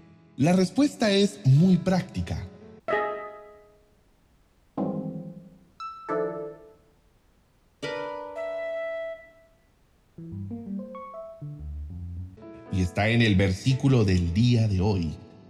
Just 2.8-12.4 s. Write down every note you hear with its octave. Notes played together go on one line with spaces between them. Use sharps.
G#4 D#5 E5
G2 D#3 E3 F#3 G#3 C4
E6
D#3 F3 D4 E4 A4
D4 A#4 B4
E5
E3
G2
A#3
G3
C5
C#6
E5
D3
D2
F2
F#2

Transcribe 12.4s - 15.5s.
y está en el versículo del día de hoy.